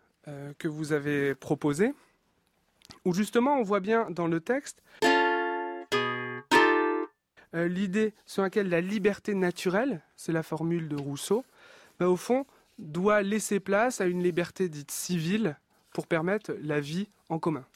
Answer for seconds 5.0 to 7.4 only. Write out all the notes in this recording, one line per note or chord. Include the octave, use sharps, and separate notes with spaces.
C#4 F4 A4
B2 G#4
D#4 F4 G4 A4